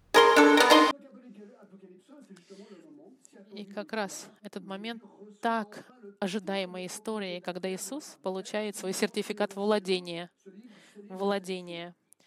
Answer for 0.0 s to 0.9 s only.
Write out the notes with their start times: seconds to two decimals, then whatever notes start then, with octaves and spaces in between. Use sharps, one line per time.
0.14 G#4 A#4 C6
0.36 D4 A4
0.57 B3 A#4
0.70 D4 D#4 C6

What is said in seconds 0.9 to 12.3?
И как раз этот момент так ожидаемой истории, когда Иисус получает свой сертификат владения, владение.